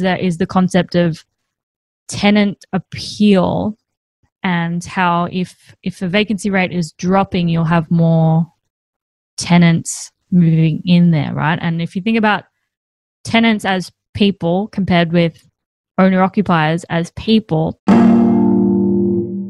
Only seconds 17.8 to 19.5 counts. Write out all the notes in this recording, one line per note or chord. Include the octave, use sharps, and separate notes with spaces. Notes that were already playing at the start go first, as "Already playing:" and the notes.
G2 A#2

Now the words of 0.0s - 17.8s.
that is the concept of tenant appeal and how if if the vacancy rate is dropping you'll have more tenants moving in there right and if you think about tenants as people compared with owner occupiers as people,